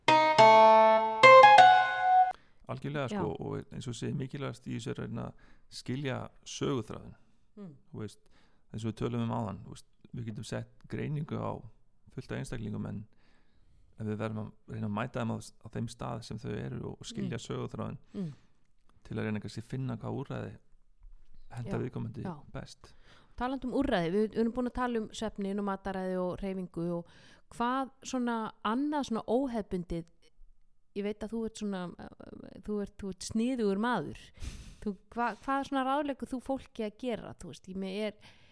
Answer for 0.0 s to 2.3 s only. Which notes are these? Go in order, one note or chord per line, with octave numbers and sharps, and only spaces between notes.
D#4
A3
C5
G#5
F#5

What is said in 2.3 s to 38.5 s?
algjörlega Já. sko, og eins og sé mikilvægast í þessu er að skilja söguþráðin mm. þú veist, eins og við tölum um áðan við getum sett greiningu á fullt af einstaklingum en við verðum að reyna að mæta þeim á, á þeim stað sem þau eru og skilja mm. söguþráðin Mm. til að reyna kannski að finna hvað úrræði henda viðkomandi best talandi um úrræði, við, við erum búin að tala um svefnin og mataræði og reyfingu og hvað svona annað svona óhefbundið ég veit að þú ert svona þú ert, þú ert sniðugur maður þú, hva, hvað svona ráðleikur þú fólki að gera, þú veist, ég með er